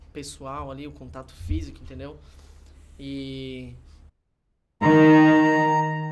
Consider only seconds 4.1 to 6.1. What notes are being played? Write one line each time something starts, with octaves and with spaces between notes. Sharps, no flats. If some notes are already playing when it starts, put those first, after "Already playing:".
D#3 A#5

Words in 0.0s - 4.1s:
pessoal ali, o contato físico, entendeu? E